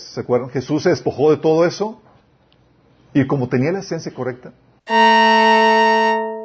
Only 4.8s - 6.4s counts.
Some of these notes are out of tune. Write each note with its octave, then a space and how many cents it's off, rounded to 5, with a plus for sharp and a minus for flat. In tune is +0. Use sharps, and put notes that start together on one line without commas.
A3 +0 A#5 -15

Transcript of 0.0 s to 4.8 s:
¿Se acuerdan? Jesús se despojó de todo eso y como tenía la esencia correcta,